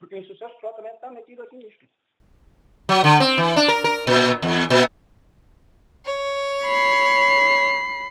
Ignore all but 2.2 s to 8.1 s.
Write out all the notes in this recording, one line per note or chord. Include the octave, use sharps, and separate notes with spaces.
F#3
D3
C4
E3
D4
A#4
A#4
A#2
E2
A#2
C#5
B5 C7